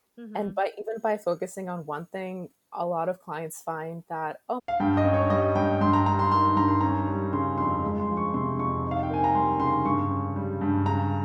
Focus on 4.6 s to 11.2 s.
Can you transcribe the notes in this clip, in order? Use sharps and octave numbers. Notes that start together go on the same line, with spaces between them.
F5
G2 G5
D#5
C#4
C#5
G3 D#5
G2 G5
G2 C6
A#5
G3 A#5
C6
D#3 C6
G2 A#5
C6
C#4 A#5
G3
C#3 C6
F2 C6
G#3
C6
F3
C#6
C3 C6
F2 C#6
D#4
F5
G5
A#3 G#5
A#5
G3 C6
C#3 C6
G2 C#6
C#4
G3
G2
C#3 A#5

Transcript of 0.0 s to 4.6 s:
Mm-hmm. And by even by focusing on one thing, a lot of clients find that, oh